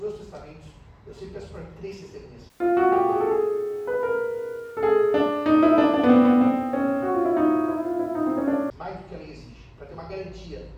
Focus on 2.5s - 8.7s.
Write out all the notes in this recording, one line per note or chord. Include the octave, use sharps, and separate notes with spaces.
F4
F#4
G4
G#4
A4
G#4
B4
A#4
A4
G#4
D4
D#4
E4
D4
D4
B3
C4
B3
C4
C#4
F#4
F4
E4
D#4
E4
F4
E4
D#4
C4
C#4
D4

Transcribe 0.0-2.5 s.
meus testamentos, eu sempre peço para três testemunhas,